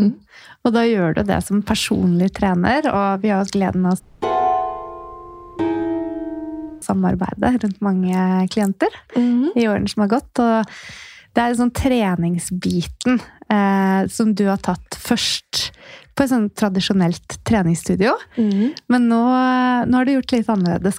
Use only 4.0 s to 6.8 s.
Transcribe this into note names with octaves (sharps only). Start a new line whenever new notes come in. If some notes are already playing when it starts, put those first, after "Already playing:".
F4 G#4 A4 B4 E5 F#5
D#4 E4 G#4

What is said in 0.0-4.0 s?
Og da gjør du det som personlig trener, og vi har hatt gleden av å